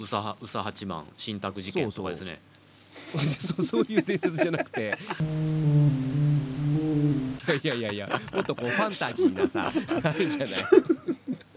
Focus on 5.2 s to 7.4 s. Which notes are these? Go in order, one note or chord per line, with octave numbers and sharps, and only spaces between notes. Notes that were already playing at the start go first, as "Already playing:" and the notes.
Already playing: D#3
D3
C3
D3
C3
D3
D#3
D3
C3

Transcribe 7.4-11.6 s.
いやいやいやもっとこうファンタジーなさあるじゃない？